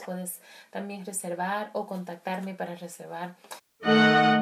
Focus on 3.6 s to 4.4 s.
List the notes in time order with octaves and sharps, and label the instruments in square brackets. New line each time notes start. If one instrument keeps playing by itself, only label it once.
[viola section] D#3 A3 D#5 F#5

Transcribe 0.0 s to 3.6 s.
Puedes también reservar o contactarme para reservar